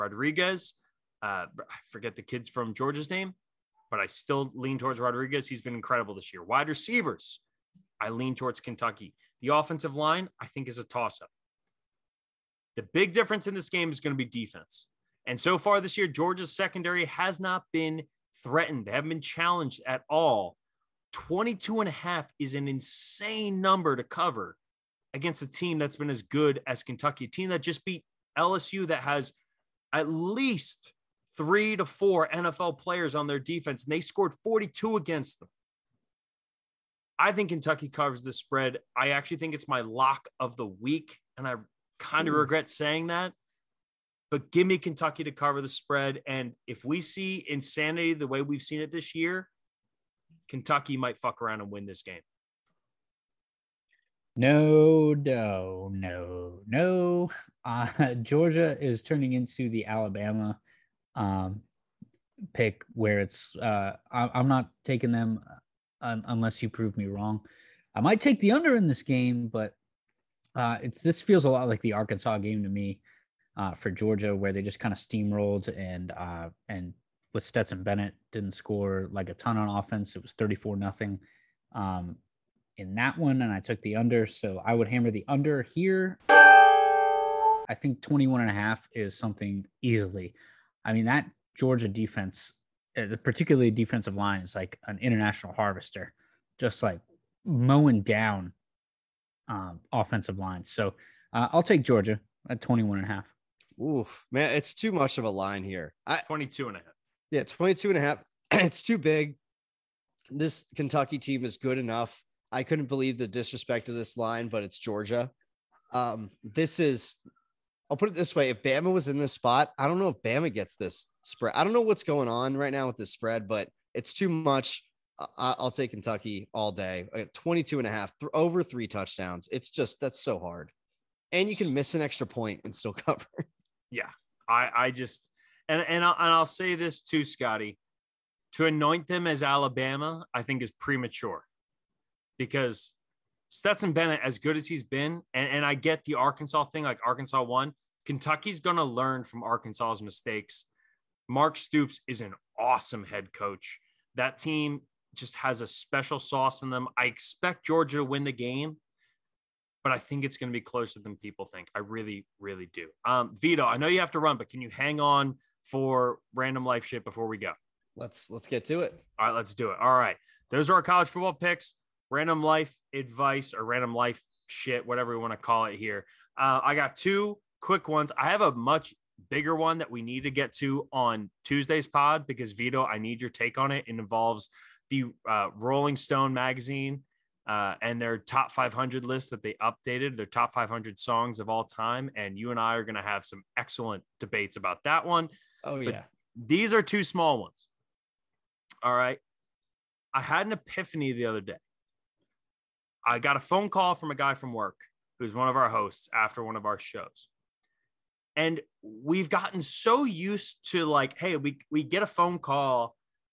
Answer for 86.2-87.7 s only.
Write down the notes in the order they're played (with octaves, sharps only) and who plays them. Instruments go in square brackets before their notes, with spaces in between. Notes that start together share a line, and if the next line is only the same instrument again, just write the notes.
[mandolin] G#4 A4 D5 G5